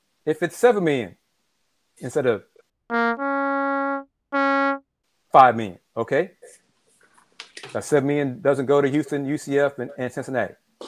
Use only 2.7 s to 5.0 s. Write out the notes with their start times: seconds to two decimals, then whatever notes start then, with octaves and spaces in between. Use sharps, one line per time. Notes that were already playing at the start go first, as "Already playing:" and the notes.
2.91 A#3
3.19 C#4
4.34 C#4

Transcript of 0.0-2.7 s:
if it's seven million instead of